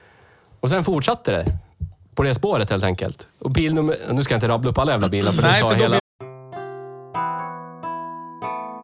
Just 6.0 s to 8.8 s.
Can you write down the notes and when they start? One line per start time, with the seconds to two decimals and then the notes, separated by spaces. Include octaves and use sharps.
6.20 C3
6.52 F4 G4
7.14 E3 B3 C4 B4
7.39 C#5
7.83 E4
8.42 A3 B3